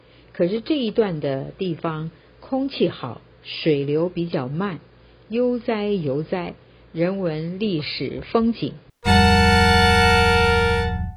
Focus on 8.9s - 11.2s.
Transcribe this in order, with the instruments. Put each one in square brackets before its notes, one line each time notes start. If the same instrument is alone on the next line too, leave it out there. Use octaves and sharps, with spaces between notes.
[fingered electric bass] D1 F2 G3 [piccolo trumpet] A#4 [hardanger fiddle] F#5 A5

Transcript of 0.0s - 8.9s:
可是这一段的地方空气好，水流比较慢。悠哉悠哉，人文历史风景